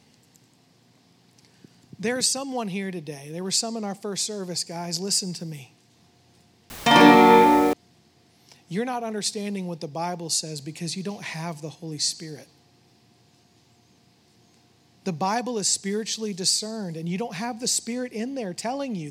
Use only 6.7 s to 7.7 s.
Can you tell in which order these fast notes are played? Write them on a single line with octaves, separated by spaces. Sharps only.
A#3 D4 F#3 A#4